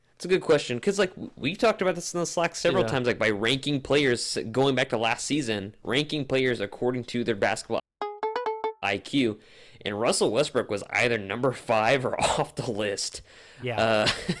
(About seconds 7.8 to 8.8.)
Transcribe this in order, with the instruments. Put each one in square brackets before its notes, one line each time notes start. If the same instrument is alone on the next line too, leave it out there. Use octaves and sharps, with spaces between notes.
[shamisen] G#4
A4
B4
A4
A4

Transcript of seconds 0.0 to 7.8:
It's a good question because, like, we've talked about this in the Slack several Yeah. times. Like, by ranking players, going back to last season, ranking players according to their basketball